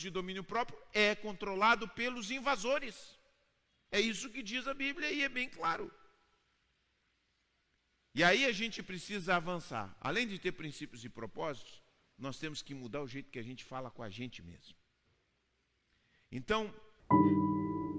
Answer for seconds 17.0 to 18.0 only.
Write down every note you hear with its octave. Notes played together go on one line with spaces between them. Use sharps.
G2 D#3 G3 B5